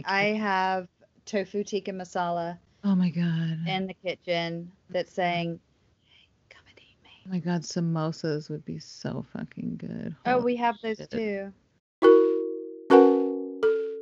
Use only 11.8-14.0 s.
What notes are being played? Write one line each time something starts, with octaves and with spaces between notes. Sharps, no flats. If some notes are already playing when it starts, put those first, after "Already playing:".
E4 F#4 A#4
C#4 F#4 A#4 B4 F#5 G#5
A4